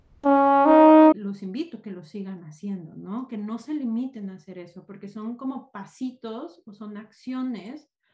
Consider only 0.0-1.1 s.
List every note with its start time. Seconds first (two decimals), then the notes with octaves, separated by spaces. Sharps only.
0.25 C#4
0.66 D#4